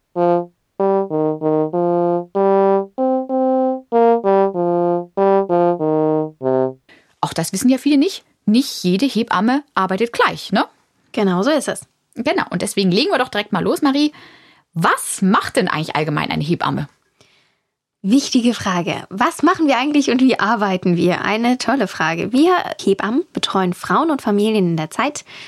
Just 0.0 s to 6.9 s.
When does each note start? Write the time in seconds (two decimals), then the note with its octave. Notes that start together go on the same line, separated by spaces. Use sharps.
0.16 F3
0.79 G3
1.11 D#3
1.42 D#3
1.74 F3
2.35 G3
2.98 C4
3.30 C4
3.93 A#3
4.24 G3
4.55 F3
5.17 G3
5.49 F3
5.80 D#3
6.43 C3